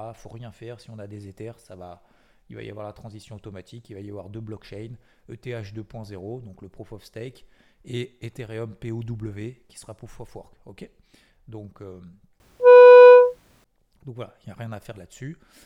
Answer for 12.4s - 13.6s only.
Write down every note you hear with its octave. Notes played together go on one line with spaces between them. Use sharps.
B4